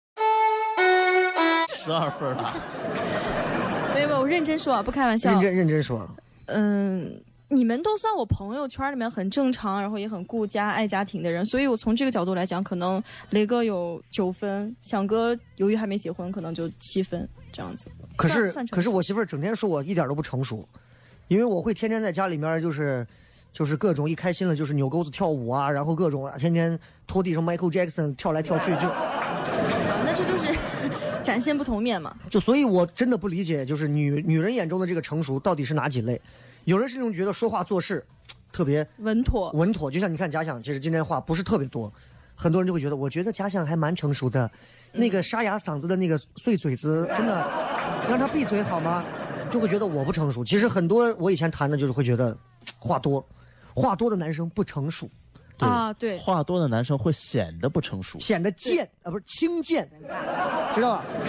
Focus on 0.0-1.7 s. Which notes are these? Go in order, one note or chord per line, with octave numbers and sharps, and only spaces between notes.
A4
F#4
E4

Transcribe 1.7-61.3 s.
十二分了，没有没有，我认真说啊，不开玩笑。认真认真说，嗯，你们都算我朋友圈里面很正常，然后也很顾家、爱家庭的人，所以我从这个角度来讲，可能雷哥有九分，响哥由于还没结婚，可能就七分这样子。可是可是我媳妇儿整天说我一点都不成熟，因为我会天天在家里面就是。就是各种一开心了就是扭钩子跳舞啊，然后各种啊天天拖地上 Michael Jackson 跳来跳去，就 啊，那这就是展现不同面嘛。就所以，我真的不理解，就是女女人眼中的这个成熟到底是哪几类？有人是那种觉得说话做事特别稳妥，稳妥，就像你看假想，其实今天话不是特别多，很多人就会觉得，我觉得假想还蛮成熟的，那个沙哑嗓子的那个碎嘴子，真的让他闭嘴好吗？就会觉得我不成熟。其实很多我以前谈的就是会觉得话多，话多的男生不成熟，对啊，对，话多的男生会显得不成熟。显得贱啊，不是轻贱，知道吧？